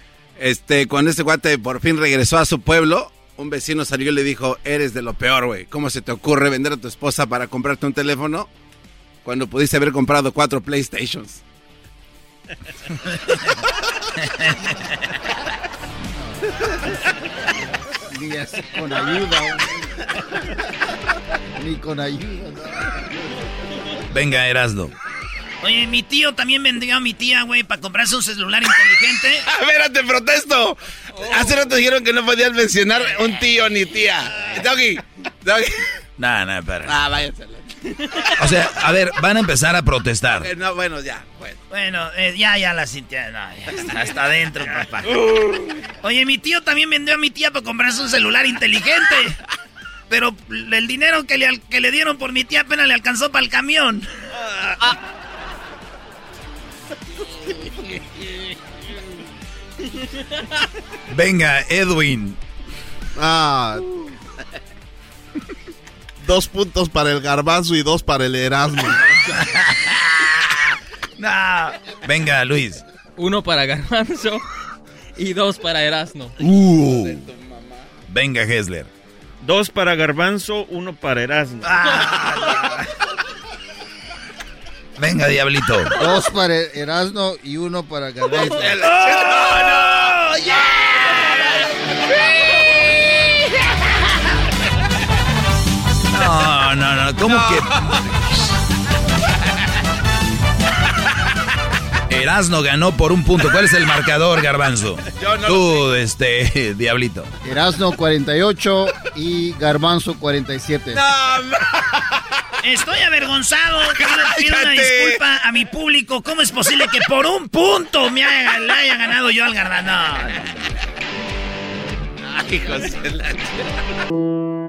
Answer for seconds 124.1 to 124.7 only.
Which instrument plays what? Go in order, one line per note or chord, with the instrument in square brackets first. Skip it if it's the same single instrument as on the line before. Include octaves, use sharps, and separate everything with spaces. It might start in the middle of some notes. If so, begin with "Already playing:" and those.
Already playing: [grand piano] E3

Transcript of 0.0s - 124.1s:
Este, cuando este cuate por fin regresó a su pueblo, un vecino salió y le dijo, eres de lo peor, güey. ¿Cómo se te ocurre vender a tu esposa para comprarte un teléfono cuando pudiste haber comprado cuatro PlayStations? Ni así con ayuda. Ni con ayuda. Venga, Erasdo. Oye, mi tío también vendió a mi tía, güey, para comprarse un celular inteligente. Espérate, protesto. Hace rato dijeron que no podías mencionar un tío ni tía. Doggy, Doggy. Nah, nah, para. Ah, váyanse. O sea, a ver, van a empezar a protestar. Eh, No, bueno, ya. Bueno. Bueno, eh, ya, ya la sintió. No, ya está, hasta adentro, papá. Oye, mi tío también vendió a mi tía para comprarse un celular inteligente. Pero el dinero que le, que le dieron por mi tía apenas le alcanzó para el camión. Venga, Edwin. Ah. Dos puntos para el garbanzo y dos para el Erasmo. No. Venga, Luis. Uno para Garbanzo y dos para Erasno. Uh. Venga, Hessler. Dos para garbanzo, uno para Erasmo. Venga, Diablito. Dos para Erasno y uno para Garbanzo. No, no, no. ¿Cómo que? Erasno ganó por un punto. ¿Cuál es el marcador, Garbanzo? Yo no Tú, este, Diablito. Erasno 48 y Garbanzo 47. Estoy avergonzado. Pido una disculpa a mi público. ¿Cómo es posible que por un punto me haya, le haya ganado yo al Garbanzo? Ay, José la-